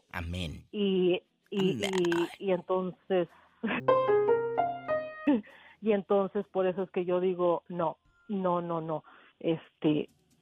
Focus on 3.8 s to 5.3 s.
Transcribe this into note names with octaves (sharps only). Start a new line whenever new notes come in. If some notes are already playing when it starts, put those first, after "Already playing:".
Already playing: C3
C5
G#4
A#4
F5
D#5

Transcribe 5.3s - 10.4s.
y entonces por eso es que yo digo, no, no, no, no. Este,